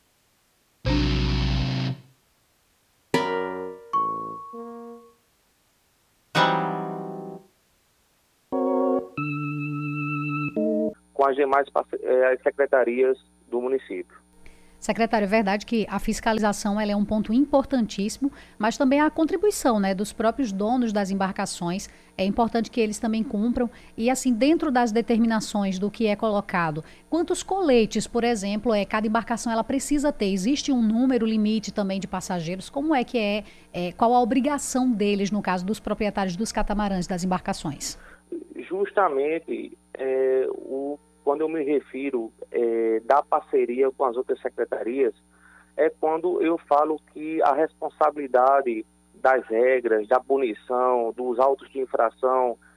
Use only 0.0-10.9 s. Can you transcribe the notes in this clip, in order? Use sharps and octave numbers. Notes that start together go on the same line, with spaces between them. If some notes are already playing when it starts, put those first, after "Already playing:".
A#1 C3 F#3 D4 C5
F#2 A#4 D5 B5
A1 C#6
A#3
E3 F#3 G3 C4 D#4 F#4
C4 F#4 A#4 C#5
D3 E6
A3 D#4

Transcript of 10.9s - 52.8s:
com as demais eh, secretarias do município. Secretário, é verdade que a fiscalização é um ponto importantíssimo, mas também a contribuição né, dos próprios donos das embarcações. É importante que eles também cumpram. E assim, dentro das determinações do que é colocado, quantos coletes, por exemplo, é, cada embarcação ela precisa ter? Existe um número limite também de passageiros? Como é que é, é qual a obrigação deles, no caso dos proprietários dos catamarãs das embarcações? Justamente é, o quando eu me refiro é, da parceria com as outras secretarias, é quando eu falo que a responsabilidade das regras, da punição, dos autos de infração,